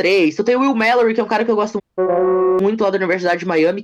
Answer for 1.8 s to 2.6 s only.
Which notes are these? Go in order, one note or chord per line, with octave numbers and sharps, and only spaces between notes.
F#3
F3
F#3